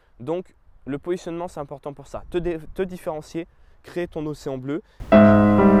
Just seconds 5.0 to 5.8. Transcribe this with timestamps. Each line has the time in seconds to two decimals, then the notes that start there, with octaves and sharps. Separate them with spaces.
5.12 G#2 E5
5.58 G3